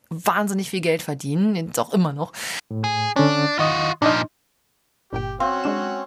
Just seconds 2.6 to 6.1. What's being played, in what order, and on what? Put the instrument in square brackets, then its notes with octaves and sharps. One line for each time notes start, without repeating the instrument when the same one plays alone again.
[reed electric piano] A2
[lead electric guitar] G#4
[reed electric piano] D3 C#4 [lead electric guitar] D4
[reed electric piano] D#3 D#5 D#6 [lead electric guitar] F4 F#4
[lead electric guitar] A#2 F3 [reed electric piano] D4 D#4 D#5
[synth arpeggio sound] G1 A#2 G5 [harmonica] G4
[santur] C4 [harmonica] C#4 F#4 [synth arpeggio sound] F5
[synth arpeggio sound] G#3 D4 E7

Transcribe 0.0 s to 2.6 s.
wahnsinnig viel Geld verdienen, jetzt auch immer noch,